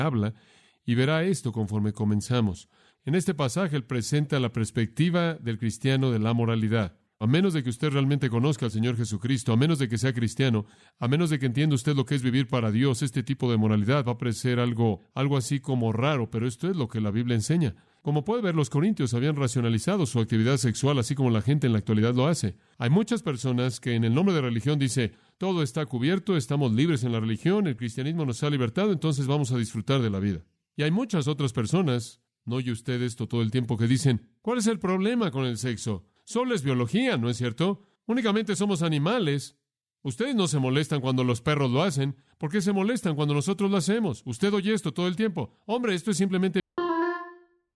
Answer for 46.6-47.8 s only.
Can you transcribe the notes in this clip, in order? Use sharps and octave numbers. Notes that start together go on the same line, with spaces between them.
F4
E4
F4